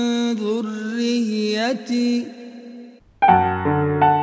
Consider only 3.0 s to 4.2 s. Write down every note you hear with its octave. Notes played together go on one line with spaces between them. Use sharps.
G5
F#2 F#5 A5
D3
F#5 A5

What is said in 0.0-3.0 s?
ذريتي.